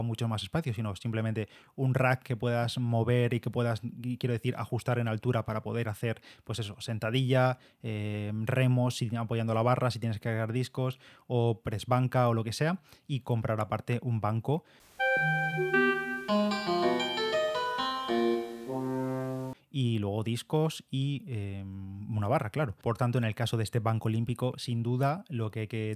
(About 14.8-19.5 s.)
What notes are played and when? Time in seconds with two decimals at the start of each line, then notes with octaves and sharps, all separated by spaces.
15.00 C5 G5
15.20 D#3
15.57 F#4
15.74 B3 G4
16.29 G#3
16.51 G4
16.67 F3
16.83 B2
17.00 G5
17.17 A4
17.33 D#5
17.55 B4
17.78 C4
18.09 A#2
18.67 C3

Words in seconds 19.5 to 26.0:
y luego discos y em, una barra, claro. Por tanto, en el caso de este banco olímpico, sin duda lo que hay que